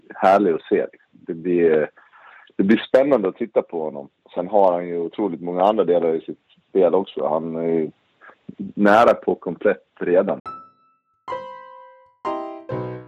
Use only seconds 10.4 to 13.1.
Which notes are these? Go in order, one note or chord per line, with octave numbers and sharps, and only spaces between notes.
E6
C5 B5 C6
E4 G4 D#5 A#5 C6
B1 B2 C5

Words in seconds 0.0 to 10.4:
härlig att se. Det blir, det blir spännande att titta på honom. Sen har han ju otroligt många andra delar i sitt spel också. Han är nära på komplett redan.